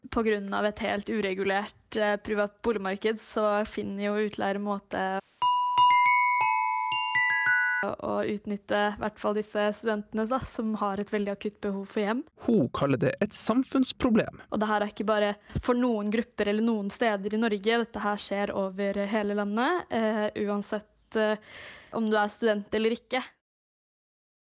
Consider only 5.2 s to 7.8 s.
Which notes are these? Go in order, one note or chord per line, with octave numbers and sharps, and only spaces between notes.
B5
B5
C7
C#7
A5
F7
B6
G#6
F#6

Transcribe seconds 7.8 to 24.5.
å utnytte i hvert fall disse studentene da, som har et veldig akutt behov for hjem. Hun kaller det et samfunnsproblem. Og det her er ikke bare for noen grupper eller noen steder i Norge, dette her skjer over hele landet. Uh, uansett uh, om du er student eller ikke.